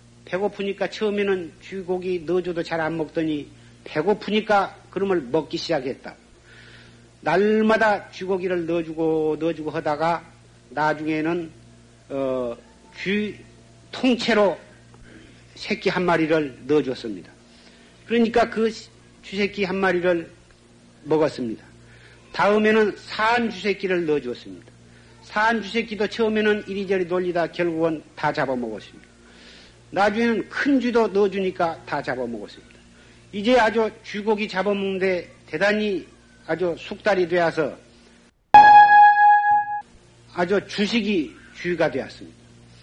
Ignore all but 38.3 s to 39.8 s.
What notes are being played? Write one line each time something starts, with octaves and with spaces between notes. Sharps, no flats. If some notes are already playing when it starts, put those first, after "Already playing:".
G#5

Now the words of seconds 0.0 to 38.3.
배고프니까 처음에는 쥐고기 넣어줘도 잘 안 먹더니 배고프니까 그놈을 먹기 시작했다. 날마다 쥐고기를 넣어주고 넣어주고 하다가 나중에는 어, 쥐 통째로 새끼 한 마리를 넣어줬습니다. 그러니까 그 쥐새끼 한 마리를 먹었습니다. 다음에는 사한 주새끼를 넣어주었습니다. 사한 주새끼도 처음에는 이리저리 놀리다 결국은 다 잡아먹었습니다. 나중에는 큰 쥐도 넣어주니까 다 잡아먹었습니다. 이제 아주 쥐고기 잡아먹는데 대단히 아주 숙달이 되어서